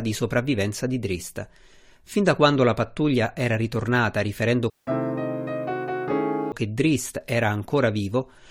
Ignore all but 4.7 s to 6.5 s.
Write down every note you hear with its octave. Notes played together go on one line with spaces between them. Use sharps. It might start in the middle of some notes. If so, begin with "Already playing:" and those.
C3 D#3 A3 C4 E4 E5
D#5
D#5
F#4
F#4
D#3 A3 C#4 E4 G#4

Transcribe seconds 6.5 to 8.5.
che Drist era ancora vivo,